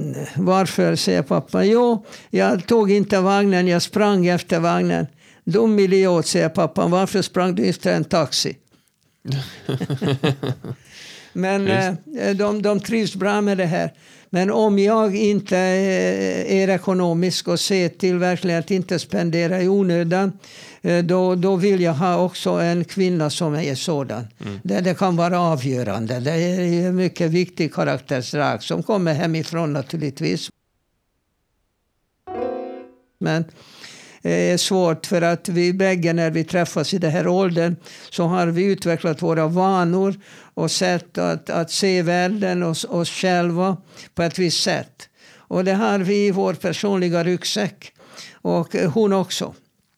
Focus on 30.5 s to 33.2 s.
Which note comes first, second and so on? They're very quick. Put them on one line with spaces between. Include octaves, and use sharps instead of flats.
F#4 E4 A#3 B4 C4